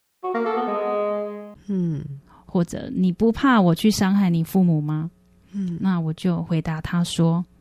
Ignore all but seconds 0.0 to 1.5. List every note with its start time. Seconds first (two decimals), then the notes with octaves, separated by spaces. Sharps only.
0.24 F#4
0.35 A#3
0.45 A4
0.56 B3
0.67 G#3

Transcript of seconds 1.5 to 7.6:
嗯，或者你不怕我去伤害你父母吗？嗯，那我就回答他说